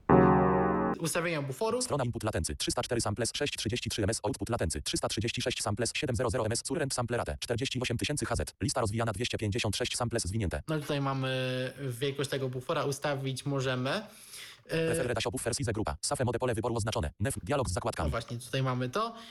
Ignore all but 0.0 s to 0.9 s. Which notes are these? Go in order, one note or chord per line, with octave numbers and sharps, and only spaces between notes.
D#2 C#3 F#3